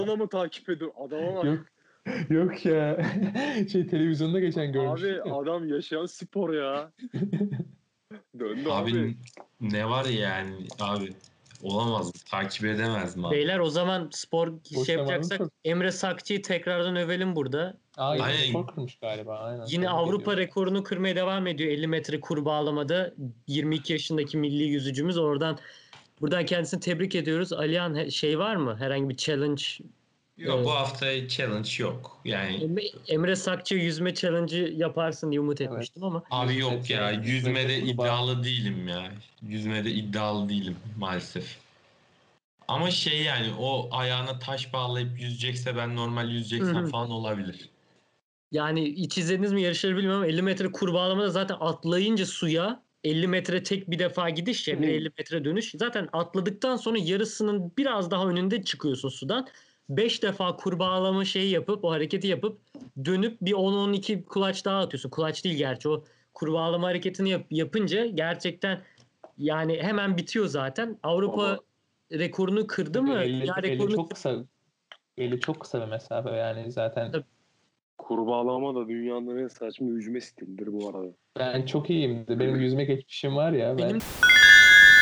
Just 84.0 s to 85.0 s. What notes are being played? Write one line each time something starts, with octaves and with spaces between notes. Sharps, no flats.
F#6
C7
A6
G#6
A6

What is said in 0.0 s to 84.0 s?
onu da mı takip ediyorsun? Adama bak. Yok. Yok ya. şey televizyonda geçen görmüştüm. Abi adam yaşayan spor ya. Döndü abi. Abi ne var yani abi olamaz mı? Takip edemez mi abi? Beyler o zaman spor Boş şey yapacaksak. Emre Sakçı'yı tekrardan övelim burada. Aa, yine Aynen. skor kırmış galiba. Aynen. Yine Tebrik Avrupa ediyorum. rekorunu kırmaya devam ediyor 50 metre kur bağlamada. 22 yaşındaki milli yüzücümüz oradan buradan kendisini tebrik ediyoruz. Alihan he- şey var mı? Herhangi bir challenge? Yok bu hafta challenge yok. Yani Emre, Emre Sakçı yüzme challenge'ı yaparsın diye umut Evet. etmiştim ama abi yok ya yüzmede iddialı değilim ya. Yüzmede iddialı değilim maalesef. Ama şey yani o ayağına taş bağlayıp yüzecekse ben normal yüzeceksem Hı hı. falan olabilir. yani hiç izlediniz mi yarışları bilmiyorum ama 50 metre kur bağlamada zaten atlayınca suya 50 metre tek bir defa gidiş ya bir Hı. 50 metre dönüş. Zaten atladıktan sonra yarısının biraz daha önünde çıkıyorsun sudan. 5 defa kur bağlama şeyi yapıp o hareketi yapıp dönüp bir 10-12 kulaç daha atıyorsun. Kulaç değil gerçi o kur bağlama hareketini yap- yapınca gerçekten yani hemen bitiyor zaten. Avrupa Ama- rekorunu kırdı mı? Eli, ya eli rekorunu çok kısa. Eli çok kısa bir mesafe yani zaten. Tabii. Kurbağalama da dünyanın en saçma yüzme stilidir bu arada. Ben çok iyiyim. Benim yüzme geçmişim var ya. Ben, benim